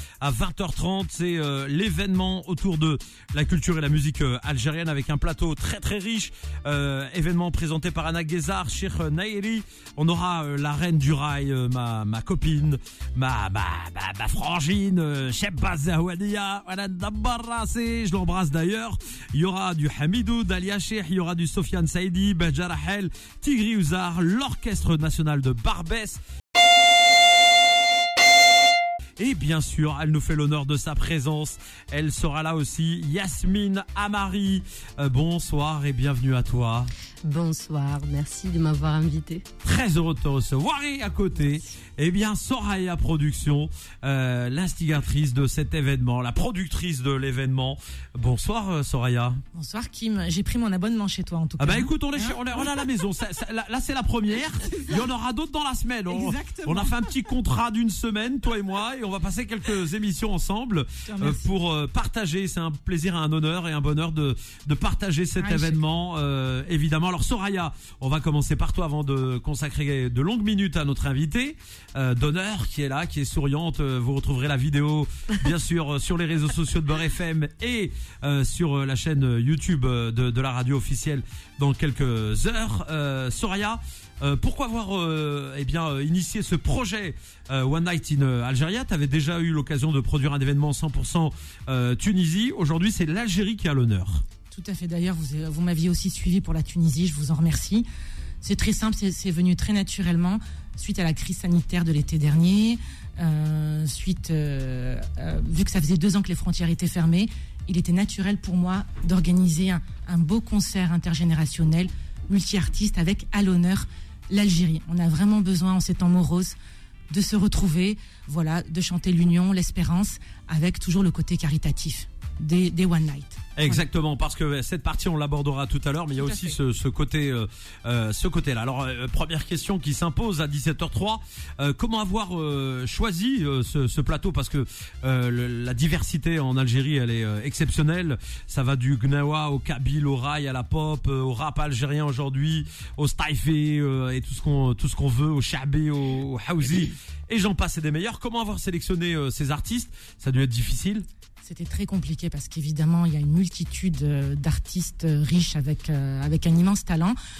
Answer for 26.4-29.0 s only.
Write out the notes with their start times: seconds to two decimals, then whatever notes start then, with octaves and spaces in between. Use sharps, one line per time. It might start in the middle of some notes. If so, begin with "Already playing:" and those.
26.55 F5
28.17 F5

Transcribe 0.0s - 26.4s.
à 20h30. C'est euh, l'événement autour de la culture et la musique euh, algérienne avec un plateau très très riche. événement présenté par Anna Gezar, Sheikh Nairi. On aura la reine du rail, ma, ma copine, ma, ma, ma, ma frangine, je l'embrasse d'ailleurs. Il y aura du Hamidou, Dalia Sheikh, il y aura du Sofiane Saidi, Benjar Tigri Ouzar, l'Orchestre National de Barbès.